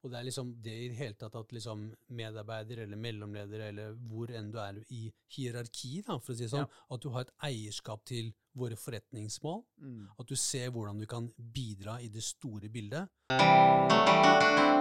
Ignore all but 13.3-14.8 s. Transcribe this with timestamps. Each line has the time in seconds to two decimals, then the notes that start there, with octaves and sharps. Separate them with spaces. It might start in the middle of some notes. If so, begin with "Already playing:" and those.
Already playing: C3
13.39 E3 G3
13.90 F#3 A3
14.06 E3 G3
14.23 D4 F#4
14.40 D4 F#4
14.57 C4 E4